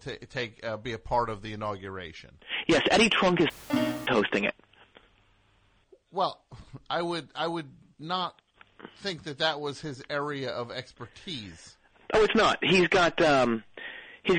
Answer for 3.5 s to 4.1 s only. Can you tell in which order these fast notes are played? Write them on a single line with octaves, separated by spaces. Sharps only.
D4 B2 D#4